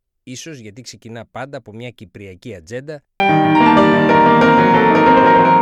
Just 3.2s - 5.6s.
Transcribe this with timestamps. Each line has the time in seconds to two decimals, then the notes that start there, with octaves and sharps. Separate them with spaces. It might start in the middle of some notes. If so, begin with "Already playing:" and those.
Already playing: G3 G5
3.29 D#3
3.44 D#3
3.55 A#5
3.60 A#3
3.66 A5
3.76 G3 D5
3.93 D#3
4.09 D#3 A#4
4.26 A#3
4.41 C4 A#4
4.58 F#3
4.74 F#3 A4
4.90 D#4
4.95 A#4
5.06 C4 A#4
5.17 C5
5.23 F#3 A#4
5.35 F#3 C5
5.45 A#4